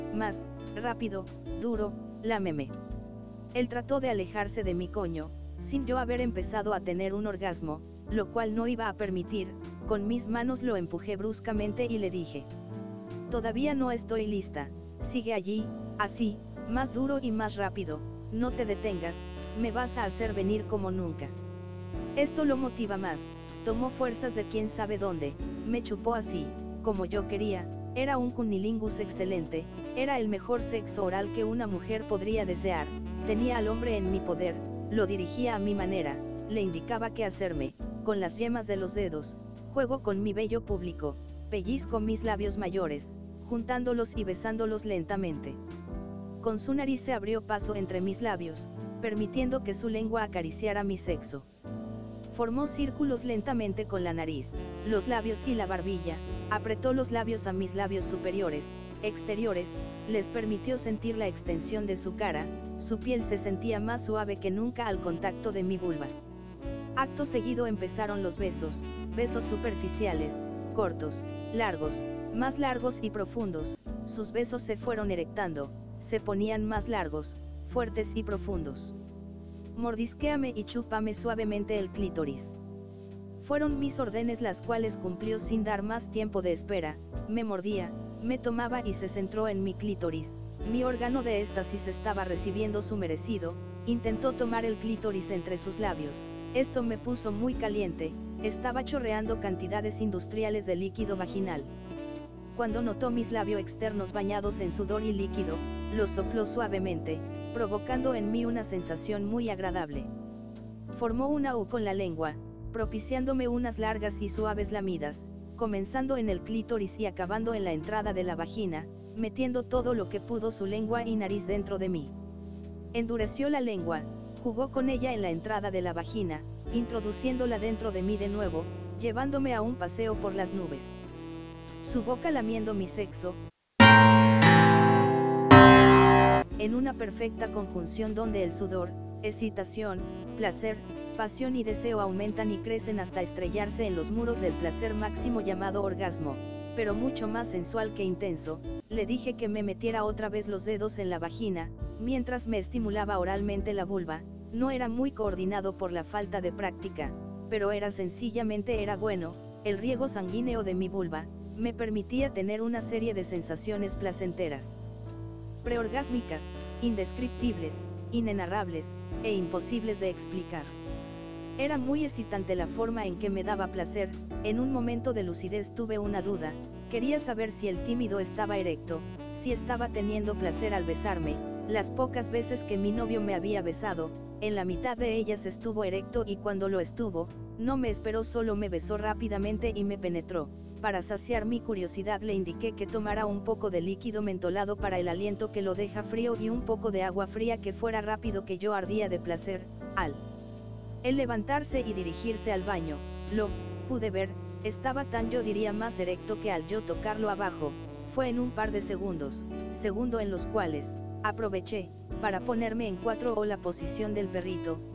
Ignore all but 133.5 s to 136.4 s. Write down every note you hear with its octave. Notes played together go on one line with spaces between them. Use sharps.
A2 A#4 C5 G5
C3 E3
C2 C4